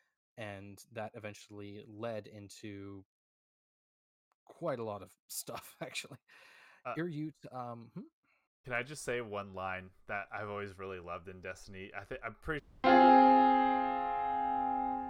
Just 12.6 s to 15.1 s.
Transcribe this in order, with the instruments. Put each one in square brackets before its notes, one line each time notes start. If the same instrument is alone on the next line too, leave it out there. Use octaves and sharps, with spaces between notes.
[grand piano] C4 F4 G#4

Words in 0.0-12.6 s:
And that eventually led into quite a lot of stuff, actually. Uh, um, hmm? Can I just say one line that I've always really loved in Destiny? I think I'm pretty